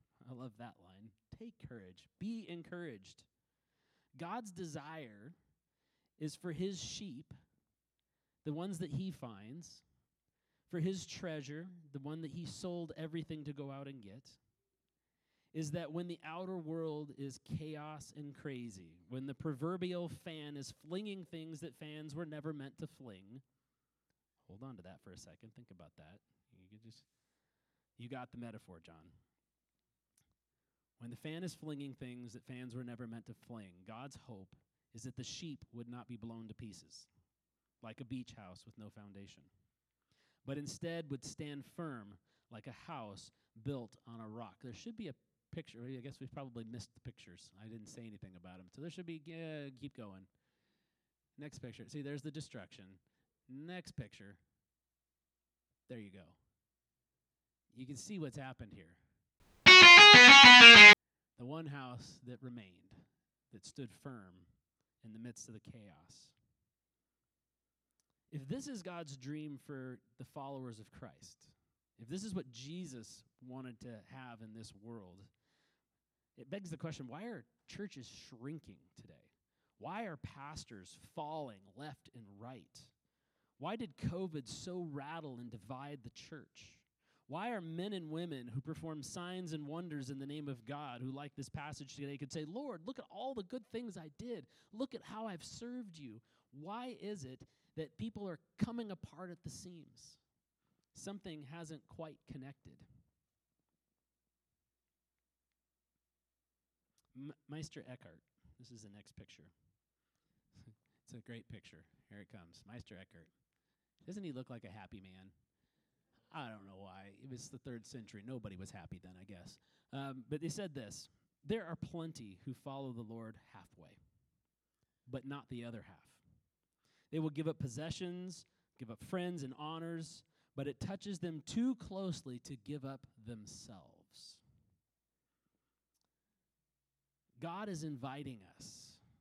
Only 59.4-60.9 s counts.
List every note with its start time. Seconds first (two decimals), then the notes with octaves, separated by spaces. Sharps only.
59.67 F#4
59.83 F4
59.98 G#4
60.14 B3
60.29 C#4
60.45 B3
60.61 A#3
60.76 G#3